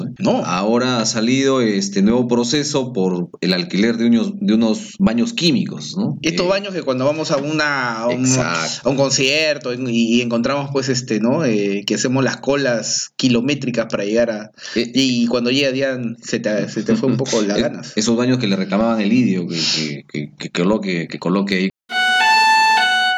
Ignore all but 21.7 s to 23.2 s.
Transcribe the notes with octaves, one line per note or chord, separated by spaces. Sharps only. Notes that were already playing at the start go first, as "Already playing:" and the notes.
F#5
A5
F#5